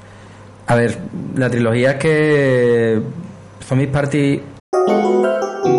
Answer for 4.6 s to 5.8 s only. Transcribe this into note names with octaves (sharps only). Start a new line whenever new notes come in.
F#4 G4 C#5 D#5 F5
G#3 B3 F4 A4 F#5 C#7
F#4 B4
C5 E5 F6 G6
G4
C#3 E3 B3 F#4 G4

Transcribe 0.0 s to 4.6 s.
A ver, la trilogía es que Zombies Party